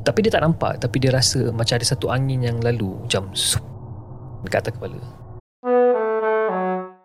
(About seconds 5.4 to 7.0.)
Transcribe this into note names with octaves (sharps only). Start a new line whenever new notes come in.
B3
A3
A3
F#3